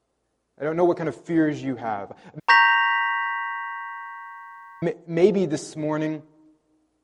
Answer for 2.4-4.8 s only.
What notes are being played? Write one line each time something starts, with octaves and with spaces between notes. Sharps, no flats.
A#5 C#6 G6 A#6 B6 F7